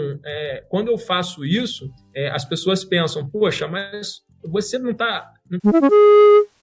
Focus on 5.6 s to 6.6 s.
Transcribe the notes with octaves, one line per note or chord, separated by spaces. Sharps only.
G#3
E4
C#4
G#4